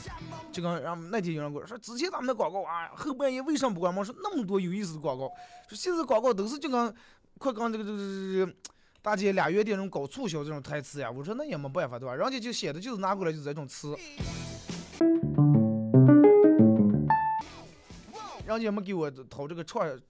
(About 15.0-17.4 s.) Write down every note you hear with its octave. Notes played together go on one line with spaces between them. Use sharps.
E4
D2
D3
A2
C3
D4
G#4
D#4
A2
G#2
D2
A5